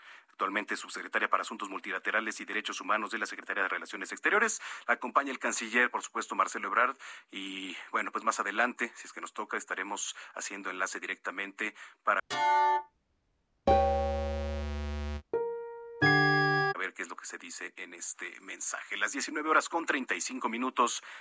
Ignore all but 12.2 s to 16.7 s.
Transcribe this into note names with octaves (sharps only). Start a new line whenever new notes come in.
D4 F4 F#4
D2 B4 C#5 G5
A#4
D3 G4 G#6 C7